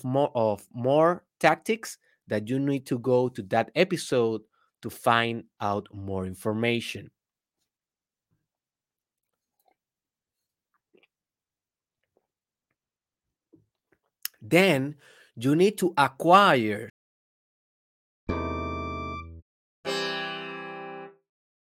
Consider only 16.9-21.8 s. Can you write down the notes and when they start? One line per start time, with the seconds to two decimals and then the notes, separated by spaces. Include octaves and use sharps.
18.29 E2 C3 A3 D#4 D6
19.85 E3 G3 C4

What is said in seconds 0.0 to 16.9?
more of more tactics that you need to go to that episode to find out more information. Then you need to acquire